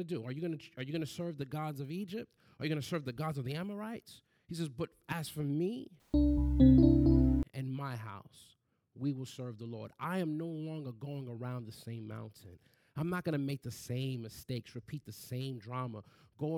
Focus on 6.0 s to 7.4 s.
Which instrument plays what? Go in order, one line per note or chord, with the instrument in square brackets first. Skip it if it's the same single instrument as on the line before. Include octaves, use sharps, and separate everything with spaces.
[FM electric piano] C2 D4
C2
C3 C4
E4
C2 D4
C2 E4